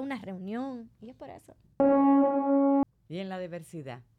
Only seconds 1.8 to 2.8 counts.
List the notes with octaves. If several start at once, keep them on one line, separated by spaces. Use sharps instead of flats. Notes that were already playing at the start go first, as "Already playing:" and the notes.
Already playing: C#4
C#4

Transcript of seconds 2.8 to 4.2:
Y en la diversidad.